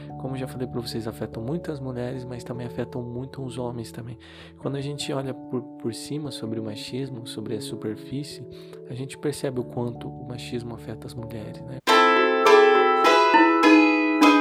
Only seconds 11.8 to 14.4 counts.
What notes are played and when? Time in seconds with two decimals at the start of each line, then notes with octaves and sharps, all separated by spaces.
11.87 C4 E4 F4 A4
12.16 F#4
12.45 C4 E4 G#4 A4
12.75 F#4
13.04 F4 G#4 B4 E5
13.34 E4
13.63 D#4 G#4 B4 E5
14.21 D4 D#4 G#4 B4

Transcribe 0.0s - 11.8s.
Como já falei para vocês, afetam muitas mulheres, mas também afetam muito os homens também. Quando a gente olha por, por cima sobre o machismo, sobre a superfície, a gente percebe o quanto o machismo afeta as mulheres, né?